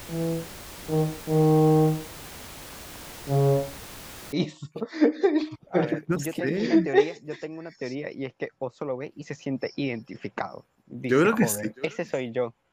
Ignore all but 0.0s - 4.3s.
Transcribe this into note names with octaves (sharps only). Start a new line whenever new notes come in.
E3
D#3
D#3
C#3